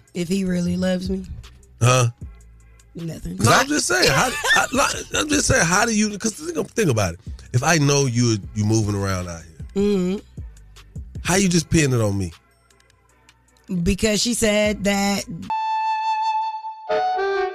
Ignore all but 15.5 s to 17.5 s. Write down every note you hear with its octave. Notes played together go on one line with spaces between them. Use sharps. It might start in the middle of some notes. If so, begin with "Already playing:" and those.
Already playing: A5
A4 D#5 F#5
G4
F#4